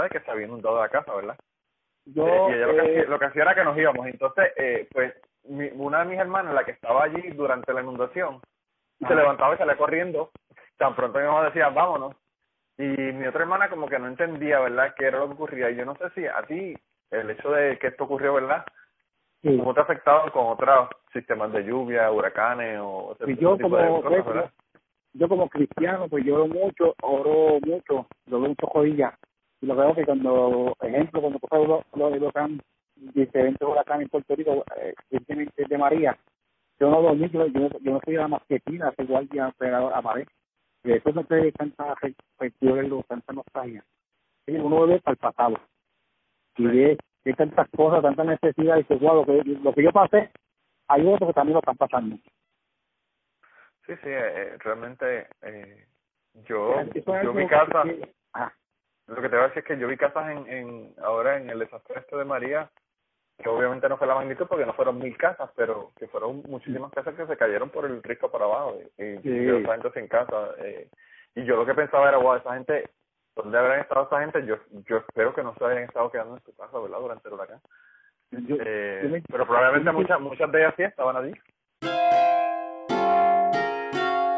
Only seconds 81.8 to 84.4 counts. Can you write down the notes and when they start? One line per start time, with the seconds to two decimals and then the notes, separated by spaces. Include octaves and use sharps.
81.82 E4 C5 F5 G#5
82.11 C5 G5 G#5
82.89 G3 C#4 F4 A4
83.53 C#4 G#4 A#4
83.93 C#4 F#4 F5